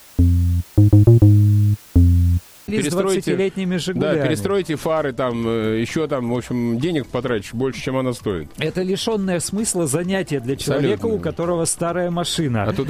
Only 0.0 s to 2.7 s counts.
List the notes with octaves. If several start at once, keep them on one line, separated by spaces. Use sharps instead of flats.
F2
G#2
G#2
A#2
G#2
F2